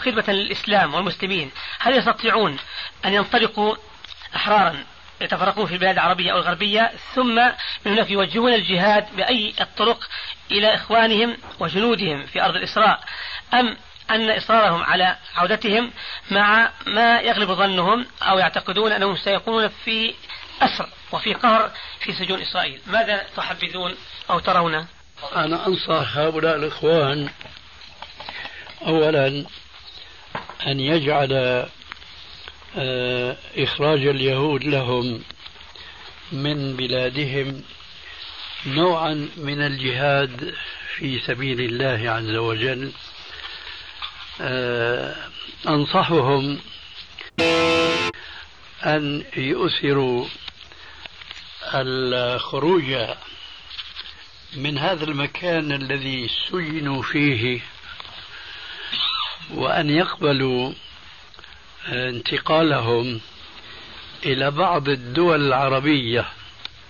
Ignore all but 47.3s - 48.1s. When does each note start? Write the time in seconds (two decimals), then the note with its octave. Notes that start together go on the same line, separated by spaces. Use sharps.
47.39 E3 F4 A4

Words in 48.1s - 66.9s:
أن يؤثروا الخروج من هذا المكان الذي سجنوا فيه وأن يقبلوا انتقالهم إلى بعض الدول العربية